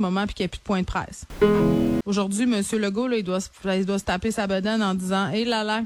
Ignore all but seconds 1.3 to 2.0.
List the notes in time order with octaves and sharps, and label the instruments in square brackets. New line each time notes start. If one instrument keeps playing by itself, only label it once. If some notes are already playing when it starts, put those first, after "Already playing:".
[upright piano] E2 [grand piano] G#3
[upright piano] C#3 E3 B3 E4
E2